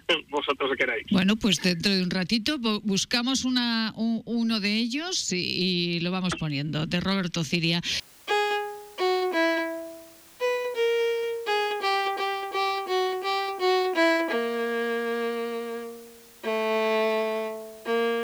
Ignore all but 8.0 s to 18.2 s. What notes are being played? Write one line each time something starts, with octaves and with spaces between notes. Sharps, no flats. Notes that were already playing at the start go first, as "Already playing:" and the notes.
G#4
F#4
E4
B4
A#4
G#4
G4
G4
G4
F#4
G4
F#4
E4
A#3
A3
A#3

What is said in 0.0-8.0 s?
vosotros queráis. Bueno, pues dentro de un ratito buscamos una, uno de ellos y, lo vamos poniendo, de Roberto Ciria.